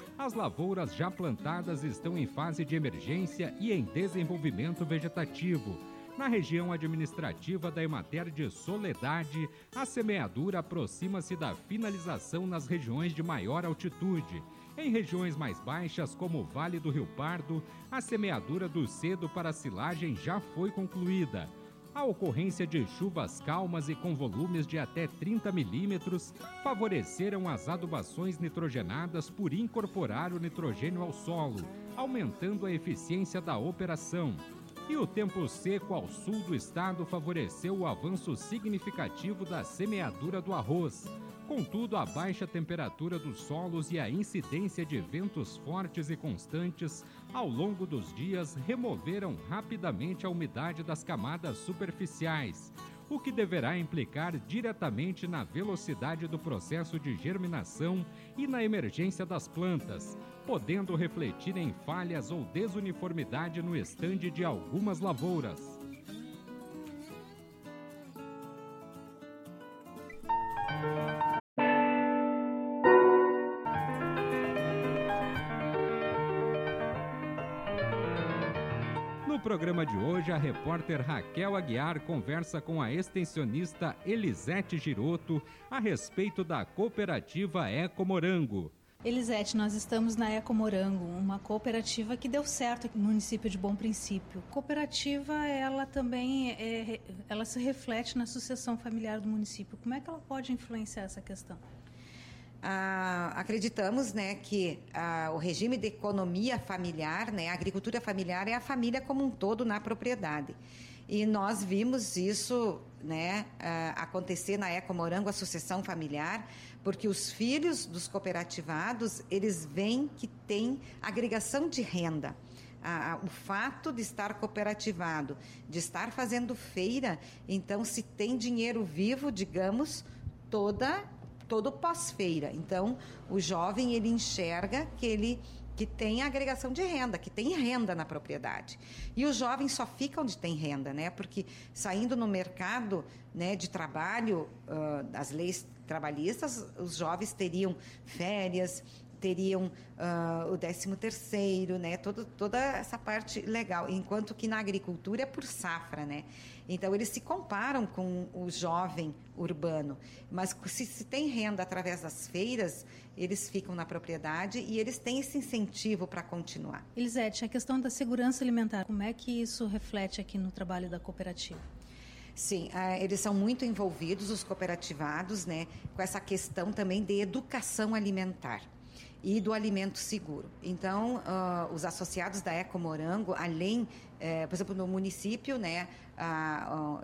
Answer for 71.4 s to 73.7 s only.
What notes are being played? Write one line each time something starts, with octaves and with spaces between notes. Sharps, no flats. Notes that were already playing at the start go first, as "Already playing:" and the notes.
B3 D4 A4
F#4 B4 A#5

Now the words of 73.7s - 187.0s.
No programa de hoje, a repórter Raquel Aguiar conversa com a extensionista Elisete Giroto a respeito da cooperativa Eco Morango. Elisete, nós estamos na Eco Morango, uma cooperativa que deu certo aqui no município de Bom Princípio. Cooperativa, ela também é, ela se reflete na sucessão familiar do município. Como é que ela pode influenciar essa questão? Ah, acreditamos né, que ah, o regime de economia familiar, né, a agricultura familiar é a família como um todo na propriedade. E nós vimos isso né, acontecer na Eco Morango, a sucessão familiar, porque os filhos dos cooperativados, eles veem que tem agregação de renda. o fato de estar cooperativado, de estar fazendo feira, então se tem dinheiro vivo, digamos, toda todo pós-feira. Então, o jovem ele enxerga que ele que tem agregação de renda, que tem renda na propriedade. E os jovens só ficam onde tem renda, né? Porque saindo no mercado né, de trabalho, uh, das leis trabalhistas, os jovens teriam férias, teriam uh, o 13 terceiro, né? Todo, toda essa parte legal. Enquanto que na agricultura é por safra, né? Então eles se comparam com o jovem urbano. Mas se, se tem renda através das feiras, eles ficam na propriedade e eles têm esse incentivo para continuar. Elisete, a questão da segurança alimentar, como é que isso reflete aqui no trabalho da cooperativa? Sim, uh, eles são muito envolvidos, os cooperativados, né, com essa questão também de educação alimentar e do alimento seguro. Então, uh, os associados da Eco Morango, além, eh, por exemplo, no município, né, uh,